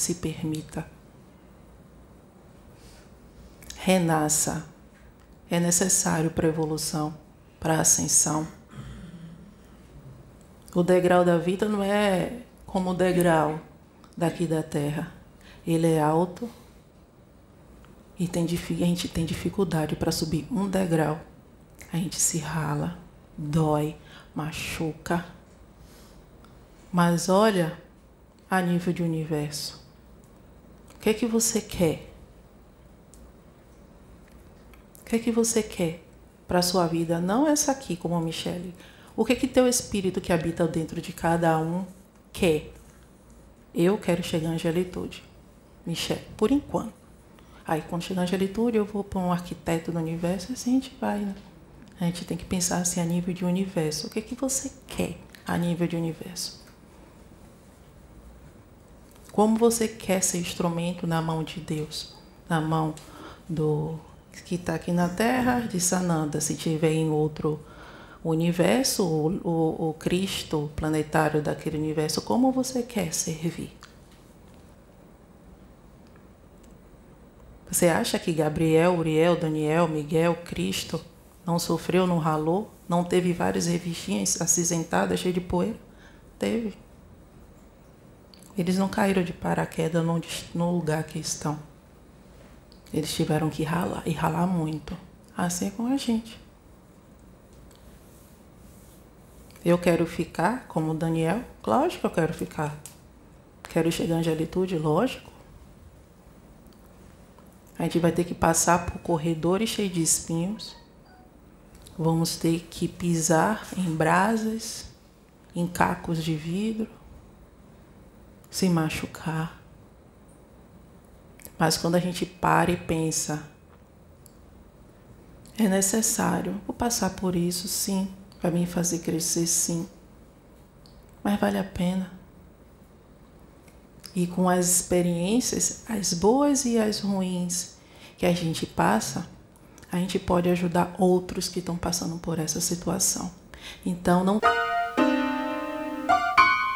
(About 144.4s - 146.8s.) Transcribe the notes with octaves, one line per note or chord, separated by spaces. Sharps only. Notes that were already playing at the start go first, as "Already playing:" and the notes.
A#4 F5 D#6 F#6
C4 D4 D#4
F5 F#5 D6
C6 C#6 D#6 F#6 C#7 D7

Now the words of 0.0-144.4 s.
se permita. Renasça. É necessário para a evolução, para a ascensão. O degrau da vida não é como o degrau daqui da terra. Ele é alto e tem, a gente tem dificuldade para subir um degrau. A gente se rala, dói, machuca. Mas olha a nível de universo. O que é que você quer? O que é que você quer para sua vida? Não essa aqui, como a Michelle. O que que teu espírito que habita dentro de cada um quer? Eu quero chegar à angelitude. Michelle, por enquanto. Aí quando chegar à angelitude, eu vou para um arquiteto do universo, assim a gente vai, né? A gente tem que pensar assim a nível de universo. O que que você quer a nível de universo? Como você quer ser instrumento na mão de Deus, na mão do que está aqui na Terra, de Sananda, se tiver em outro universo, o, o, o Cristo planetário daquele universo, como você quer servir? Você acha que Gabriel, Uriel, Daniel, Miguel, Cristo não sofreu, não ralou? Não teve várias revistinhas acinzentadas, cheias de poeira? Teve. Eles não caíram de paraquedas no, no lugar que estão. Eles tiveram que ralar, e ralar muito. Assim é com a gente. Eu quero ficar como Daniel? Lógico que eu quero ficar. Quero chegar à angelitude? Lógico. A gente vai ter que passar por corredores cheios de espinhos Vamos ter que pisar em brasas, em cacos de vidro, se machucar. Mas quando a gente para e pensa, é necessário, vou passar por isso sim, vai me fazer crescer sim, mas vale a pena. E com as experiências, as boas e as ruins que a gente passa, a gente pode ajudar outros que estão passando por essa situação. Então, não